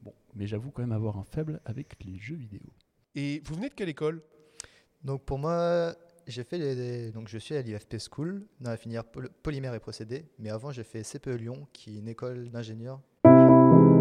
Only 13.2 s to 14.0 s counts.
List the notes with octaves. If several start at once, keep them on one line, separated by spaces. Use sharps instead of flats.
C3 E4
E4
E3 G#3 D#4